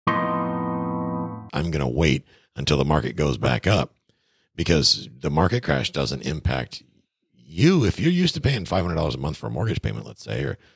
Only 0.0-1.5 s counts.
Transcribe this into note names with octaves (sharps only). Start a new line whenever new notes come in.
F2 A2 B3 D#4 D#5 C6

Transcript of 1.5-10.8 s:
I'm going to wait until the market goes back up because the market crash doesn't impact you. If you're used to paying $500 a month for a mortgage payment, let's say, or